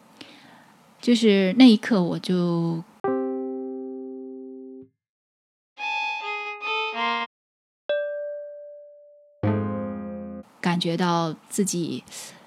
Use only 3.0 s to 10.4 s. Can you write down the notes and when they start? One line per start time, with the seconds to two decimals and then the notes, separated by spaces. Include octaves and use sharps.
3.04 C4 G4
5.77 G#5 A5
6.22 G#4
6.61 A4 D#6
6.94 A#3 C6
7.89 D5
9.43 F2 G#2 G#3 A3 C4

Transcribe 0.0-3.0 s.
就是那一刻，我就